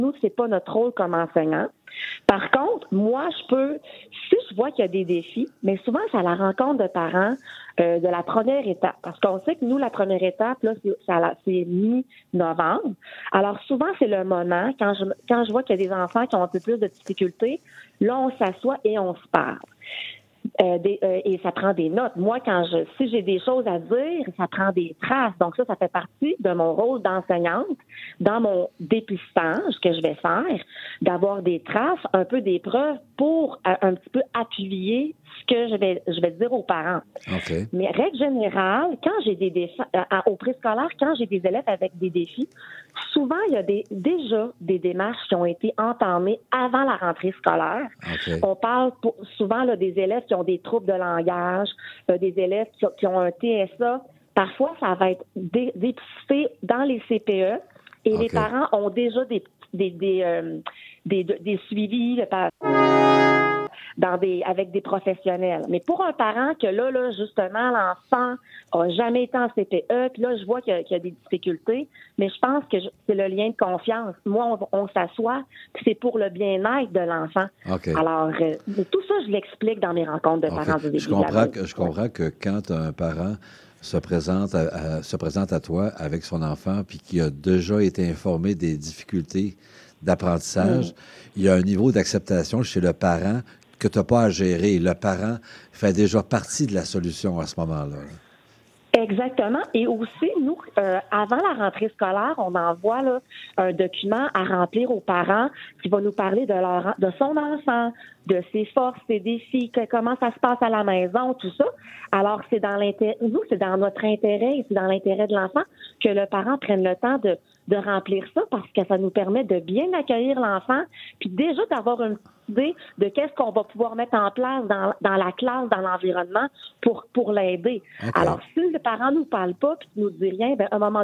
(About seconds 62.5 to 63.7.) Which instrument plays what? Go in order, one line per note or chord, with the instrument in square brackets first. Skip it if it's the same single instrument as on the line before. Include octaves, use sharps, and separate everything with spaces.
[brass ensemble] C#3 E3 D#4 F#4 G#4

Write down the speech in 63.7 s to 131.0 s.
dans des, avec des professionnels. Mais pour un parent que là, là justement, l'enfant a jamais été en CPE, puis là, je vois qu'il y, a- qu'il y a des difficultés, mais je pense que c'est le lien de confiance. Moi, on, on s'assoit, puis c'est pour le bien-être de l'enfant. Alors, euh, tout ça, je l'explique dans mes rencontres de parents début Je de comprends, que, je comprends que quand un parent se présente à, à- se présente à toi avec son enfant puis qui a déjà été informé des difficultés d'apprentissage, il y a un niveau d'acceptation chez le parent que tu n'as pas à gérer. Le parent fait déjà partie de la solution à ce moment-là. Exactement. Et aussi, nous, euh, avant la rentrée scolaire, on envoie un document à remplir aux parents qui va nous parler de leur de son enfant, de ses forces, ses défis, comment ça se passe à la maison, tout ça. Alors, c'est dans l'intérêt, nous, c'est dans notre intérêt et c'est dans l'intérêt de l'enfant que le parent prenne le temps de, de remplir ça parce que ça nous permet de bien accueillir l'enfant, puis déjà d'avoir une idée de qu'est-ce qu'on va pouvoir mettre en place dans, dans la classe, dans l'environnement pour, pour l'aider. Alors, si le parent nous parle pas puis nous dit rien, ben, à un moment